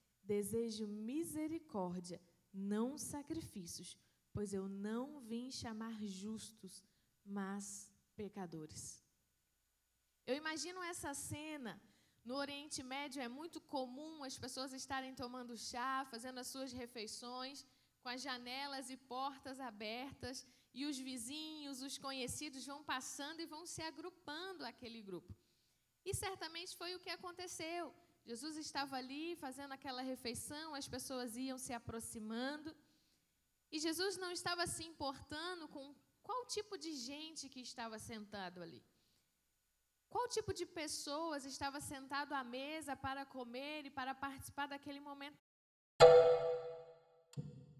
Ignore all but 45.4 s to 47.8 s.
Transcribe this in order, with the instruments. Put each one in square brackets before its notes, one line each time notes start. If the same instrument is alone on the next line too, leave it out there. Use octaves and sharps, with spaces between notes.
[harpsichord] B4 D5 E5 F5 G5 G#5